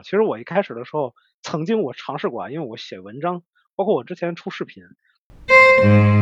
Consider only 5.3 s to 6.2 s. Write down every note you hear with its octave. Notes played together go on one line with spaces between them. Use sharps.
C5
G#2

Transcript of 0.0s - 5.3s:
其实我一开始的时候，曾经我尝试过啊，因为我写文章，包括我之前出视频，